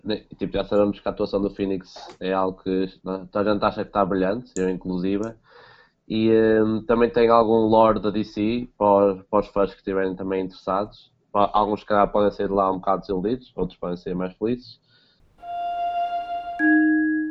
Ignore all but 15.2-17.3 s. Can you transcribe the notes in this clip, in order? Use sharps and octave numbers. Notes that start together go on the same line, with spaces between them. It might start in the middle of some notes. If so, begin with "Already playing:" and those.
F5
D#4 G#6